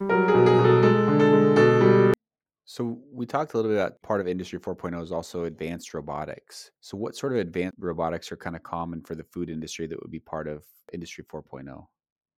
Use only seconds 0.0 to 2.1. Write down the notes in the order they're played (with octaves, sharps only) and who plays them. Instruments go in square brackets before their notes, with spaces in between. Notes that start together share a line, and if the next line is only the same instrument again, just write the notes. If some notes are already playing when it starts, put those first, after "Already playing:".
Already playing: [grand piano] G3
F#3 A#4
G#4
B2
G#4
B2
A4
G#3 A4
D3
A4
G#3
B2 A4
G3